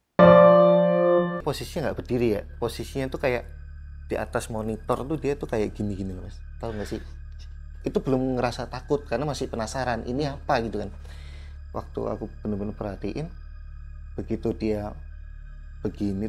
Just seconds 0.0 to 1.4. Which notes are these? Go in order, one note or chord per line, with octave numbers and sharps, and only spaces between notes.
F3 D5 D6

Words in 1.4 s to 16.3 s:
posisinya nggak berdiri ya. Posisinya tuh kayak di atas monitor tuh dia tuh kayak gini-gini mas. Tahu nggak sih? Itu belum ngerasa takut karena masih penasaran ini apa gitu kan. Waktu aku bener-bener perhatiin begitu dia begini